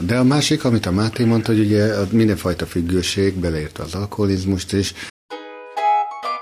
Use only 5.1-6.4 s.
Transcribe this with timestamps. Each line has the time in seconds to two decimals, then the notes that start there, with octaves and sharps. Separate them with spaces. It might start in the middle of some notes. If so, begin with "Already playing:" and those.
5.30 D#4 G#4 B4
5.77 G#4 E5 F#5 G#5
6.11 C#6
6.23 B3 D#5 F5 D6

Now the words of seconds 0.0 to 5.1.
De a másik, amit a Máté mondta, hogy ugye mindenfajta függőség, beleértve az alkoholizmust is,